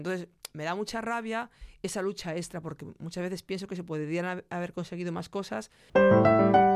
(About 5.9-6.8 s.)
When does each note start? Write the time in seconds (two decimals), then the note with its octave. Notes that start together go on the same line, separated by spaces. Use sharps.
5.95 G3 C5
6.11 A2
6.25 A2 E5
6.39 G3
6.54 G3 F#5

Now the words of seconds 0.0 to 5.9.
Entonces, me da mucha rabia esa lucha extra, porque muchas veces pienso que se podrían hab- haber conseguido más cosas